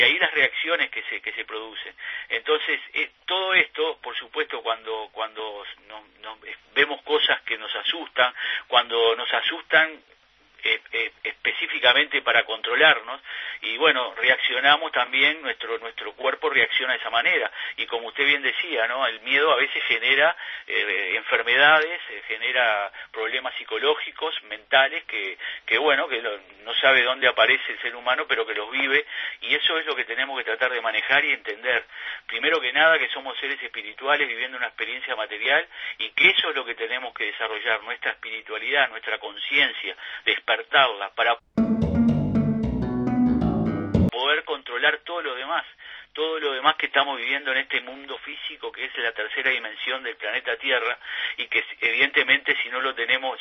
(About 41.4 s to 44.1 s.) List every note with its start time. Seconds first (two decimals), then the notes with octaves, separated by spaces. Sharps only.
41.58 A3
41.82 D#2
41.95 A#3
42.08 G1
42.35 A3
42.63 B1
42.82 B2
43.07 B3
43.26 D2
43.41 A1
43.66 G2
43.94 F2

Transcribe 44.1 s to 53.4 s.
poder controlar todo lo demás, todo lo demás que estamos viviendo en este mundo físico que es la tercera dimensión del planeta Tierra y que evidentemente si no lo tenemos,